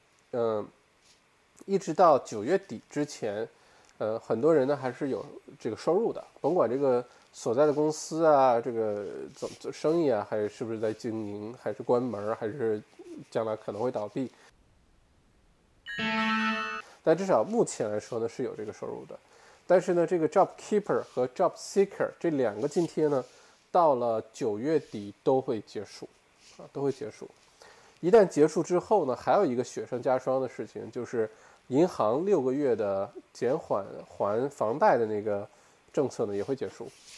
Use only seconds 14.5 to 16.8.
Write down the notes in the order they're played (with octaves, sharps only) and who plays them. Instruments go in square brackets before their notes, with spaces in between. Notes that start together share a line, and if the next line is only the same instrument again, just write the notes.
[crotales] G#6 A#6 F#7
[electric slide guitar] A3
[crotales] E6 A#6 E7
D#6 F#6 E7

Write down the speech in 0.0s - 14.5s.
嗯，一直到九月底之前，呃，很多人呢还是有这个收入的，甭管这个。所在的公司啊，这个怎么做生意啊，还是是不是在经营，还是关门，还是将来可能会倒闭？